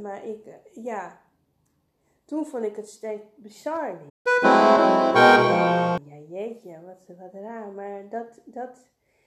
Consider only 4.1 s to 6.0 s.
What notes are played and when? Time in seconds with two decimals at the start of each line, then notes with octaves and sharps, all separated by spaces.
4.26 B4
4.43 F#3 G#3 A3 C4 E4
4.77 C4 E4
5.15 B2 G#3 A#4 G5 C#6
5.49 F3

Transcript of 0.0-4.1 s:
Maar ik, ja, toen vond ik het steeds bizar.